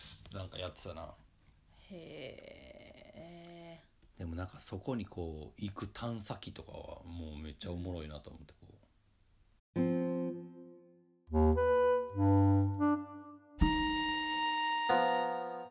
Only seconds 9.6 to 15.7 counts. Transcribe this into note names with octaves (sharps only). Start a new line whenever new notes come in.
F3 C4
D#2
B4
G2
D4
D#4 A#5
F3 B3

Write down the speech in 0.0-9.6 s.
なんかやってたな。へえでもなんかそこにこう行く探査機とかはもうめっちゃおもろいなと思ってこ